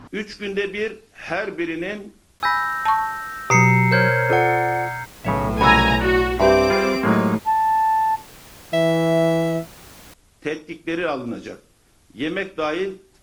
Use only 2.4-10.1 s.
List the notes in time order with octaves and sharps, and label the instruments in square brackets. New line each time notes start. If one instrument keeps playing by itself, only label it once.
[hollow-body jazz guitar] G#5 B5 [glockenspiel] E6 G6 A#6
[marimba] A5 C#6
[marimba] B2 [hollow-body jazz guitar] F#3 G4 [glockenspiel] A#5 C7 C#7
[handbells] A#4 C5 C#5 [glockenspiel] F6 G6 G#6
[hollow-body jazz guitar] F4 A4 C5 [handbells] D5 F#5
[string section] B1 A2 [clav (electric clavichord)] C#3 C#5 E5
[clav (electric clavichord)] C2 C#3 F#4 [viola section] G#5 A#5 [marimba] B5 E6
[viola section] F#4 [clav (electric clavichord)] D5
[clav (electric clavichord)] G2 [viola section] C4 [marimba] G4 B4 E5 [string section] D6
[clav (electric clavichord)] G3 F4 G#4
[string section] A2 D#4 [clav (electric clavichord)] F#3 G#3 A#3
[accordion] A5
[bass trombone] E3 [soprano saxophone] E5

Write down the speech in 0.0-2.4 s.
3 günde bir her birinin